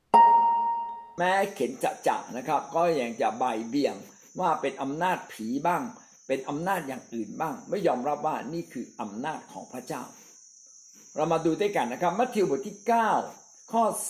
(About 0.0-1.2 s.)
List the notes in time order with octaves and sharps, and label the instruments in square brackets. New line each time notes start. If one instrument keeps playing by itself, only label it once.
[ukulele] A#5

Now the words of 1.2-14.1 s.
แม้เข็นจะจะนะครับ ก็ยังจะใบเบี่ยงว่าเป็นอำนาจผีบ้างเป็นอำนาจอย่างอื่นบ้าง ไม่ยอมรับว่านี่คืออำนาจของพระเจ้าเรามาดูด้วยกันนะครับ มัทธิวบทที่ 9 ข้อ